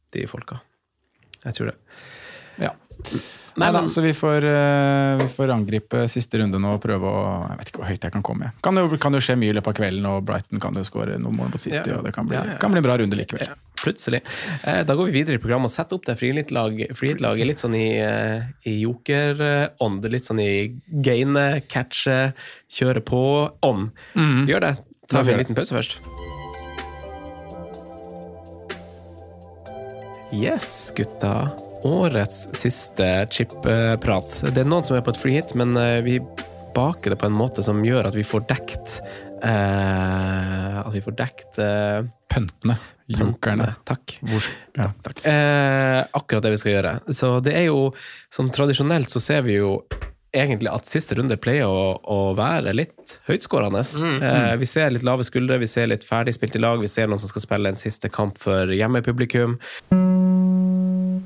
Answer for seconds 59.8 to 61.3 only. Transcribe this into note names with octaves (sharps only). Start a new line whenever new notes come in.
F#3